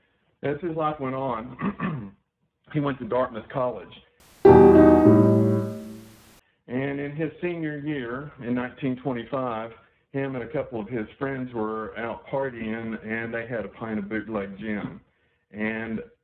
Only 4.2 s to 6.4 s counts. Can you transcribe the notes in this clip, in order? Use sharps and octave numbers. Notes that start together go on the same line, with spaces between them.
E2 B2 G3 G4
D#4
A2 G3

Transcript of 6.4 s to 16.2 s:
And in his senior year, in 1925, him and a couple of his friends were out partying and they had a pint of bootleg gin. And